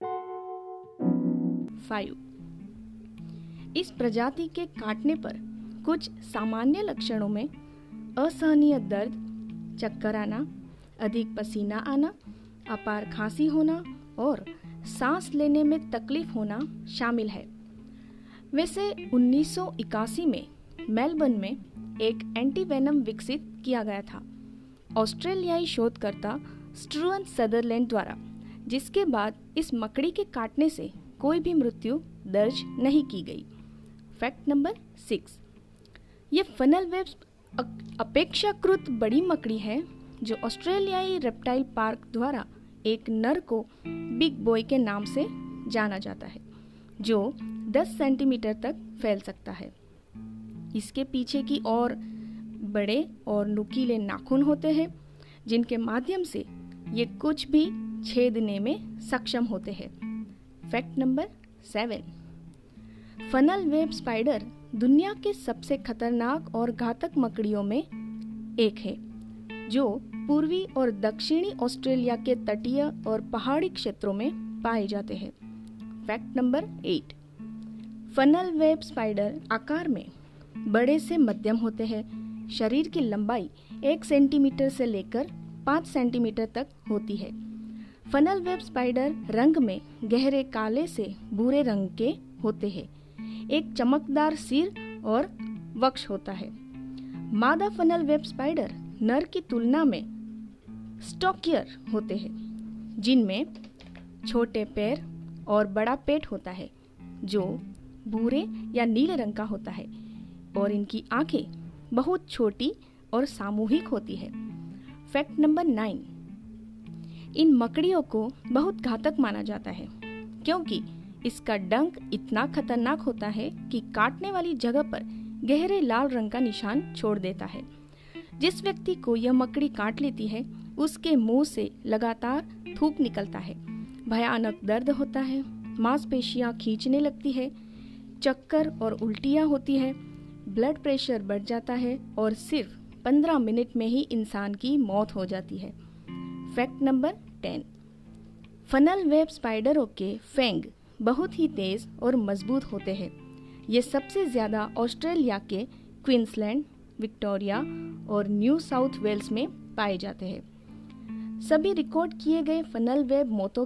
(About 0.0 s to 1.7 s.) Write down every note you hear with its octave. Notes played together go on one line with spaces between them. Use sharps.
F#4 A4 F#5 C6
F3 F#3 B3 C#4 D#4 F4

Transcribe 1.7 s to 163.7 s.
फाइव इस प्रजाति के काटने पर कुछ सामान्य लक्षणों में असहनीय दर्द, चक्कर आना, अधिक पसीना आना, अपार खांसी होना और सांस लेने में तकलीफ़ होना शामिल है। वैसे 1981 में मेलबर्न में एक एंटीवेनम विकसित किया गया था। ऑस्ट्रेलियाई शोधकर्ता स्ट्रुअन सदरलैंड द्वारा, जिसके बाद इस मकड़ी के काटने से कोई भी मृत्यु दर्ज नहीं की गई। Fact number six. ये फनल वेब अपेक्षाकृत बड़ी मकड़ी है, जो ऑस्ट्रेलियाई रेप्टाइल पार्क द्वारा एक नर को बिग बॉय के नाम से जाना जाता है, जो 10 सेंटीमीटर तक फैल सकता है। इसके पीछे की और बड़े और नुकीले नाखून होते हैं, जिनके माध्यम से ये कुछ भी छेदने में सक्षम होते हैं। Fact number seven. Funnel web spider दुनिया के सबसे खतरनाक और घातक मकड़ियों में एक है, जो पूर्वी और दक्षिणी ऑस्ट्रेलिया के तटीय और पहाड़ी क्षेत्रों में पाए जाते हैं। Fact number eight. Funnel web spider आकार में बड़े से मध्यम होते हैं। शरीर की लंबाई एक सेंटीमीटर से लेकर पाँच सेंटीमीटर तक होती है। फनल वेब स्पाइडर रंग में गहरे काले से भूरे रंग के होते हैं। एक चमकदार सिर और वक्ष होता है। मादा फनल वेब स्पाइडर नर की तुलना में स्टॉकियर होते हैं, जिनमें छोटे पैर और बड़ा पेट होता है, जो भूरे या नीले रंग का होता है, और इनकी आँखें बहुत छोटी और सामूहिक होती है। Fact number nine. इन मकड़ियों को बहुत घातक माना जाता है, क्योंकि इसका डंक इतना खतरनाक होता है कि काटने वाली जगह पर गहरे लाल रंग का निशान छोड़ देता है। जिस व्यक्ति को यह मकड़ी काट लेती है, उसके मुँह से लगातार थूक निकलता है। भयानक दर्द होता है, मांसपेशियाँ खींचने लगती है, चक्कर और उल्टियाँ होती है, ब्लड प्रेशर बढ़ जाता है और सिर्फ़ पंद्रह मिनट में ही इंसान की मौत हो जाती है। Fact number ten funnel web स्पाइडरों के फेंग बहुत ही तेज और मज़बूत होते हैं। ये सबसे ज़्यादा ऑस्ट्रेलिया के क्वींसलैंड, विक्टोरिया और न्यू साउथ वेल्स में पाए जाते हैं। सभी रिकॉर्ड किए गए फनल वेब मौतों